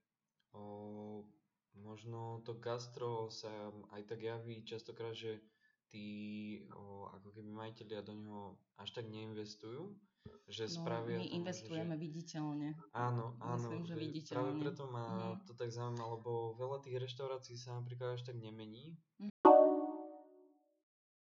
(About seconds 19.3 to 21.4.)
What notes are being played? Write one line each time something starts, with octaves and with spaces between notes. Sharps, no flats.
D4 D#4 F#4